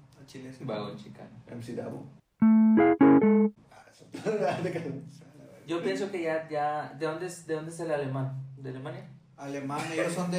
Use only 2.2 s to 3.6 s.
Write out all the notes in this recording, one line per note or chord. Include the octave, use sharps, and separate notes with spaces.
A3
E4 G#4 F5
C#4 E4 G#4 A#4
G#3 A4